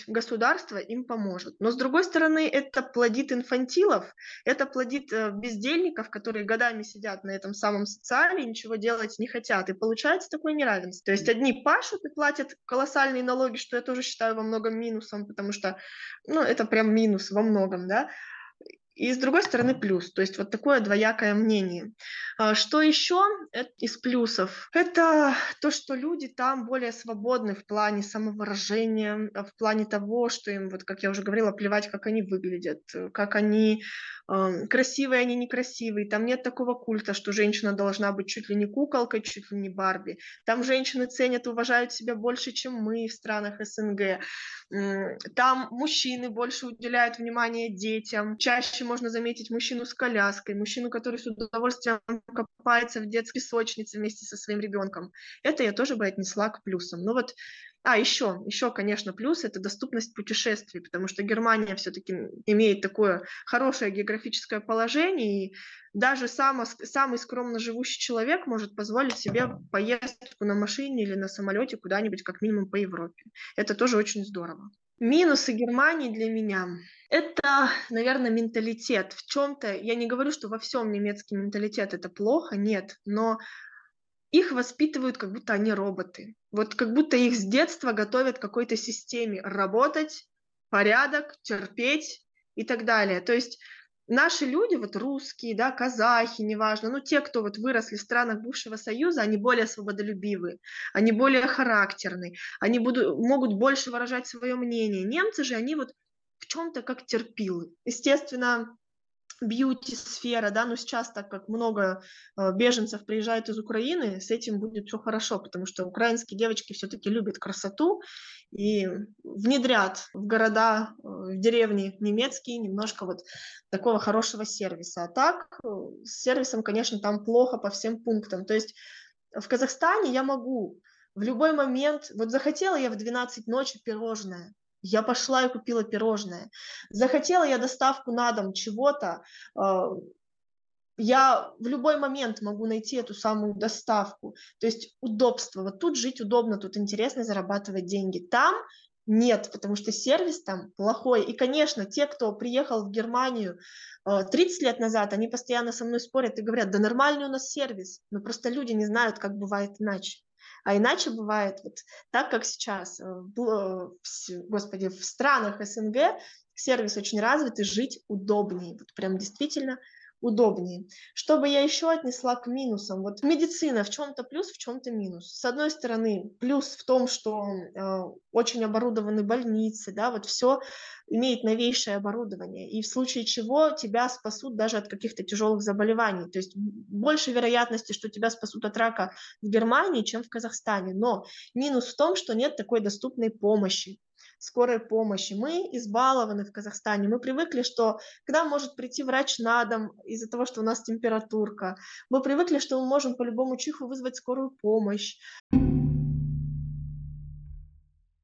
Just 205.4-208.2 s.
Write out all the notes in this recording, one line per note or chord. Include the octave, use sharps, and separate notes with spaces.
D#1 D2 B3 C4